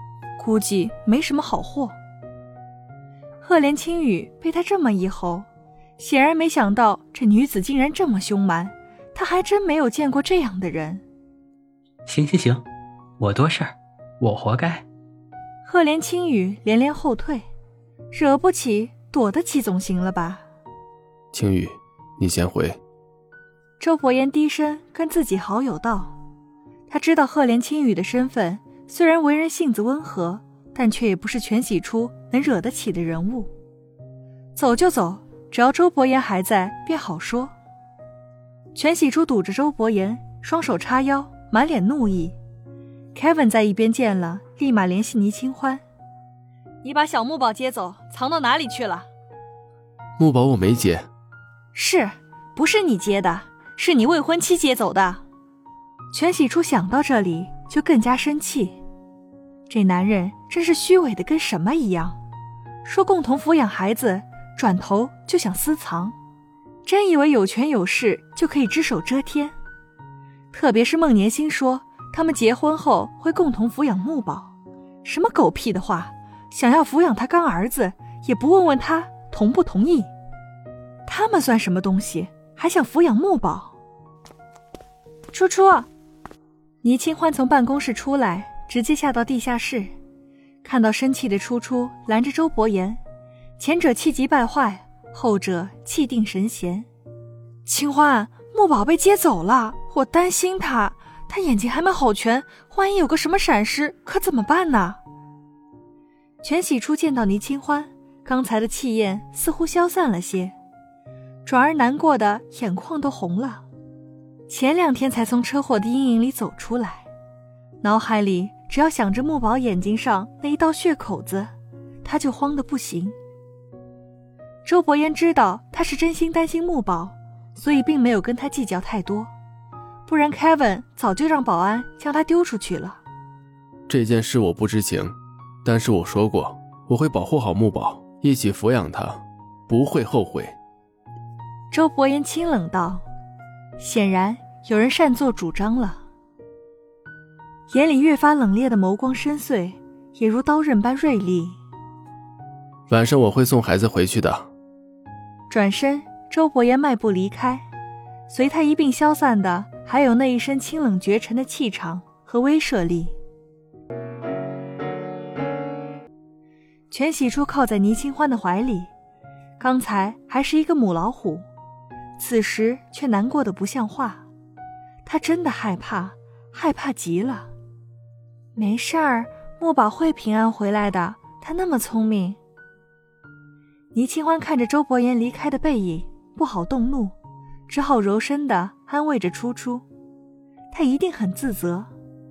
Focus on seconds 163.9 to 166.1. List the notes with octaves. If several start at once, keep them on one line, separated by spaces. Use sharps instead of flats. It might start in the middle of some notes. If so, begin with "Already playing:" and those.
Already playing: B2 A#3 C#4 E4
C#3 F#3 A#3 E4
D3 F#3 A#3
D3 A#3 C#4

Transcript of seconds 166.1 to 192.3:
全喜初靠在倪清欢的怀里，刚才还是一个母老虎，此时却难过的不像话。他真的害怕，害怕极了。没事儿。木宝会平安回来的，他那么聪明。倪清欢看着周伯言离开的背影，不好动怒，只好柔声的安慰着初初。他一定很自责，